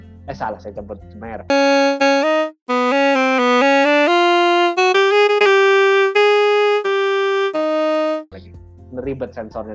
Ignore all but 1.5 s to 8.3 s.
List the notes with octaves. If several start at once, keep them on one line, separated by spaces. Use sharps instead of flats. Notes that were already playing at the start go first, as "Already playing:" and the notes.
Already playing: C#4
C#4
D#4
B3
C#4
C4
B3
C#4
D4
F4
F#4
G4
G#4
G#4
G#4
G4
G#4
G4
D#4